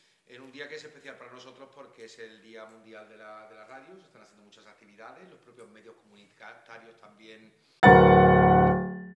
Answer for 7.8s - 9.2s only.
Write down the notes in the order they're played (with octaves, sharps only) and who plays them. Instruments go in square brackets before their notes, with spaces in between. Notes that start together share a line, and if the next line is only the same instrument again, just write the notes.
[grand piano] D1 A#4 B4 F#5 A6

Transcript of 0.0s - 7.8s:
en un día que es especial para nosotros porque es el Día Mundial de la, de la Radio, se están haciendo muchas actividades, los propios medios comunitarios también